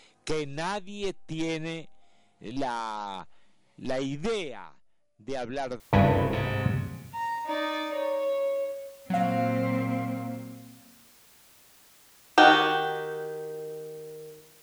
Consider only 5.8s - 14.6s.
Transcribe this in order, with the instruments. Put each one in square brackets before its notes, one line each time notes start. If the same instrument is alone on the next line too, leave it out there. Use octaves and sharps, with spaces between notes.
[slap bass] D1 C2 C#3 [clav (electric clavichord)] G2 B4 G#5
[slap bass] G#2 C3
[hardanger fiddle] A#5
D#4 D5
C#5
[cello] A#2 C4 [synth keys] F#3 F5
[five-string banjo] D#3 F#4 G4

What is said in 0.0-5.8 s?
que nadie tiene la, la idea de hablar